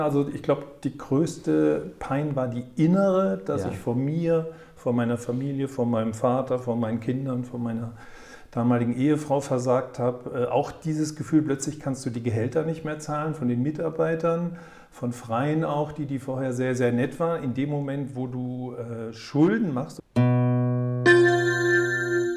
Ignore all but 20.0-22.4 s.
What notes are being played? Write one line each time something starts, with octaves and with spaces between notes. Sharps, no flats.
B2
F4 G6 A6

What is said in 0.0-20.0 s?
Also ich glaube, die größte Pein war die innere, dass ja. ich vor mir, vor meiner Familie, vor meinem Vater, vor meinen Kindern, vor meiner damaligen Ehefrau versagt habe. Äh, auch dieses Gefühl, plötzlich kannst du die Gehälter nicht mehr zahlen von den Mitarbeitern, von Freien auch, die, die vorher sehr, sehr nett waren. In dem Moment, wo du äh, Schulden machst